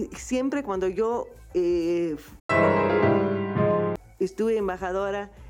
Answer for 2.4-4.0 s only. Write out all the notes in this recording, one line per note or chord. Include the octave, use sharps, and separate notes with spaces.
G2 E3 G#3 C5 E5
A#4 C#5
G#4 C5
F4 G#4
G#2 G3 E4 G4
G#2 F3 G#3